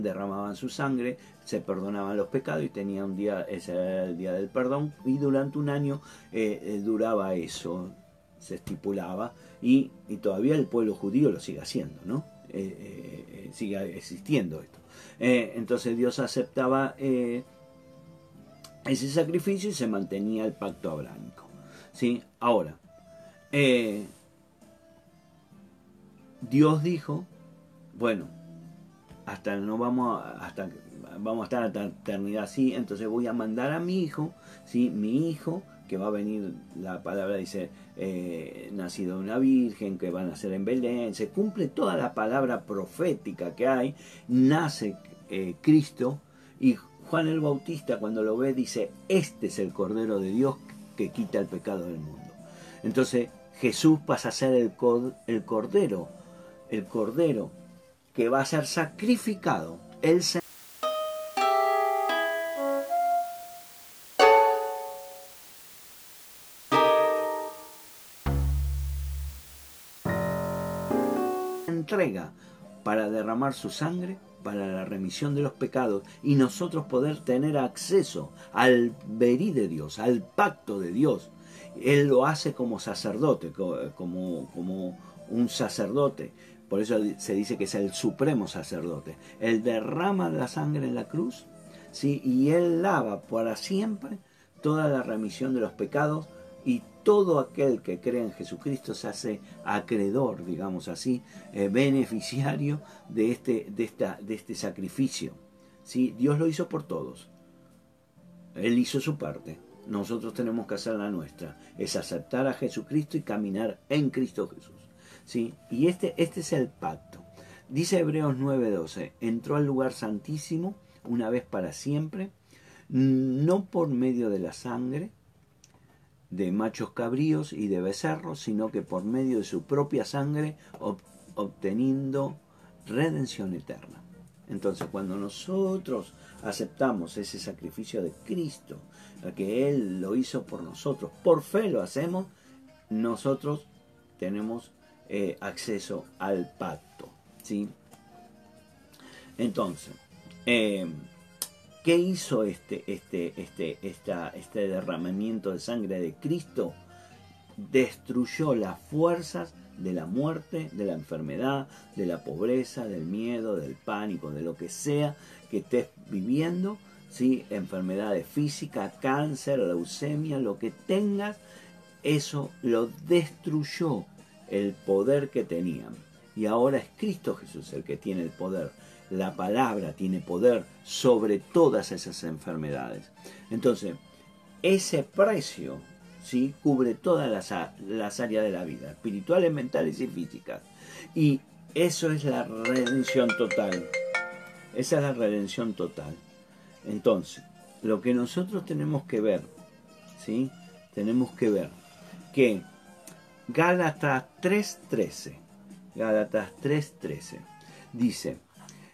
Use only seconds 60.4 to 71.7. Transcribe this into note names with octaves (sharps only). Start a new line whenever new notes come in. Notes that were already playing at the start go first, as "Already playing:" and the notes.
D#5
G4 G#4 E5
E4
C#4
F5
G#4 A4 C#5 F#5
D#4 G4 A4 A#4 D#5 G#5
C#2
F1 A#6
A#3 C4 D4 G4 G#4
F#4